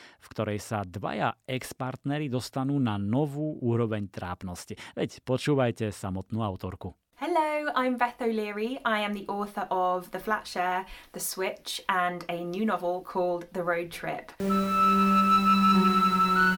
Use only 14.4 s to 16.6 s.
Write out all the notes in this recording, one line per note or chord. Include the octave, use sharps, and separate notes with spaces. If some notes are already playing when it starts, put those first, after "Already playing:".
Already playing: G3
E6
F#3
F#6